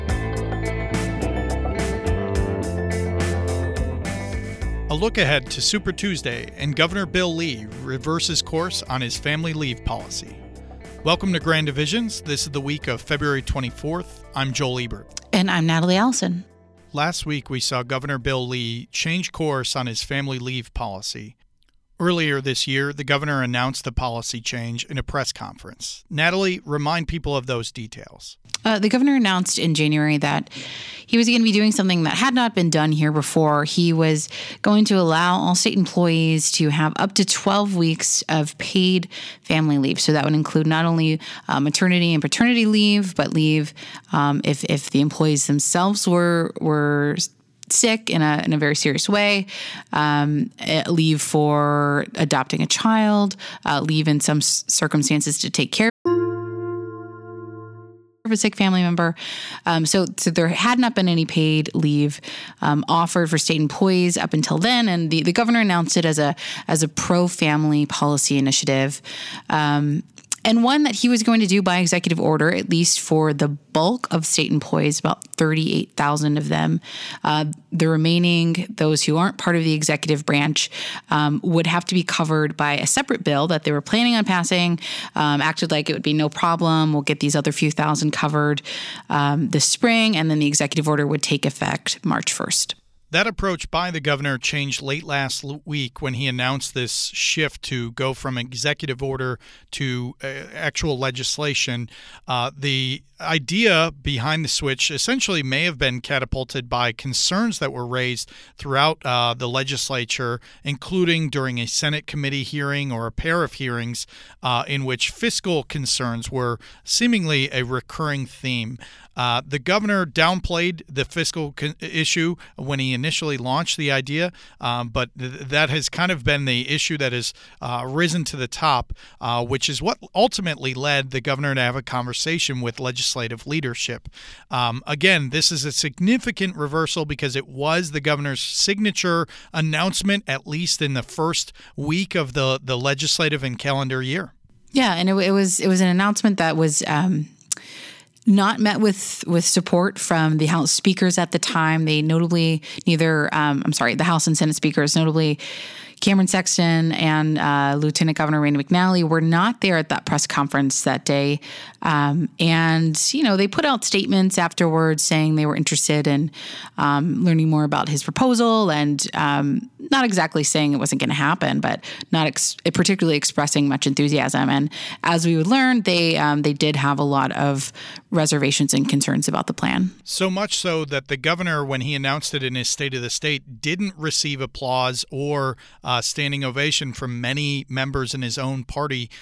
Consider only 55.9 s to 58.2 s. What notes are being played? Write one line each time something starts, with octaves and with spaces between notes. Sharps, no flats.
A2 F4